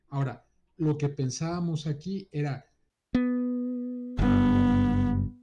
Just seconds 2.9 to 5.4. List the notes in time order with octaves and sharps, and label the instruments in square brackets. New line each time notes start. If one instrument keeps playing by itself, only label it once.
[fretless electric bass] B3
[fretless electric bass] F#1 G2 [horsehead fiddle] B3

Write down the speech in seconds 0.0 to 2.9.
Ahora, lo que pensábamos aquí era,